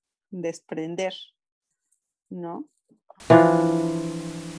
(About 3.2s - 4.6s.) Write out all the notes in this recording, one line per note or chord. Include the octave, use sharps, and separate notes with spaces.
E3 F3 D4 F4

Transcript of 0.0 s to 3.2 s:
desprender, ¿no?